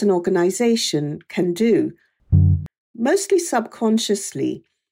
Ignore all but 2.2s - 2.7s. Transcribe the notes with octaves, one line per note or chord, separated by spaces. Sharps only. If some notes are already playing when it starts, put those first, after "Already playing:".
F#2 D3 F#3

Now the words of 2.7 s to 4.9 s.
mostly subconsciously,